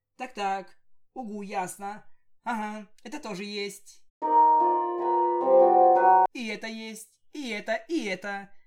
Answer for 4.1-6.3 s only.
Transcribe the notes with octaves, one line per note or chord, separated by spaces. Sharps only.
D#4 A#4 D5
F4 D5
B4 G#5 A#5 B5
F3 G3 C4
F4 F#4 G5
F#3 B4 E6